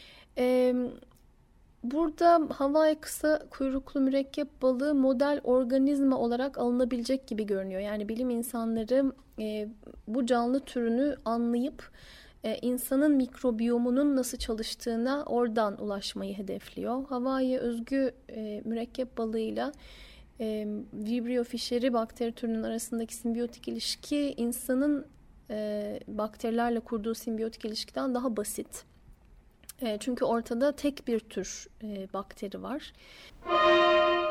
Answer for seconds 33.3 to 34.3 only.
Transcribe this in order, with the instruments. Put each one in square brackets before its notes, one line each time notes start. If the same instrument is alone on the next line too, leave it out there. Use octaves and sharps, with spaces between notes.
[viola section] F4 D#5